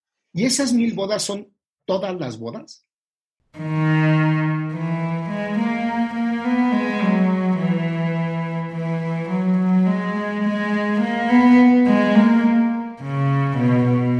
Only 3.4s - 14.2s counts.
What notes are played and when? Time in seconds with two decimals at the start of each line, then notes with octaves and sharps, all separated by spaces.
3.58 D#3
4.72 E3
5.30 G#3
5.58 A#3
6.15 A#3
6.44 B3
6.72 G#3
7.01 F#3
7.58 E3
8.73 E3
9.29 F#3
9.58 F#3
9.87 G#3
10.44 G#3
11.01 A#3
11.29 B3
11.86 G#3
12.15 A#3
13.00 C#3
13.58 B2
13.86 B2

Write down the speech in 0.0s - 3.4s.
¿y esas mil bodas son todas las bodas?